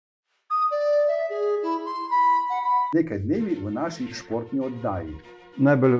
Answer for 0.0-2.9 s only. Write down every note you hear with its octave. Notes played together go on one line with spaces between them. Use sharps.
D#6
D5
E5
G#4
E4
C6
B5
F#5
B5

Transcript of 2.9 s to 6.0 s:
nekaj dnevi v naši športni oddaji. Najbolj